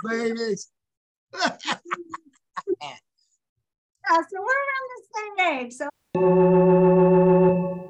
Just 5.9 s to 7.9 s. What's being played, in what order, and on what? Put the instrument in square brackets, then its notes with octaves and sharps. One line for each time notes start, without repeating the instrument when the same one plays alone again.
[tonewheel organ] F3 F#4 C#5 A5